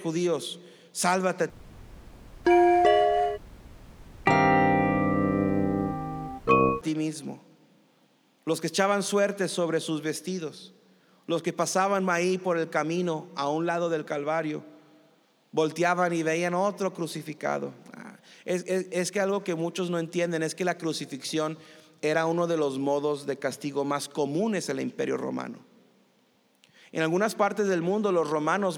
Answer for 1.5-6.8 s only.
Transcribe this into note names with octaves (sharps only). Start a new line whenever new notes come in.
F4 F5 D7
G#4 D#5
G2 D#3 C4 G4 F5
C2 A#4 C#6 D#7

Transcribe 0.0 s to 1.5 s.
judíos, sálvate a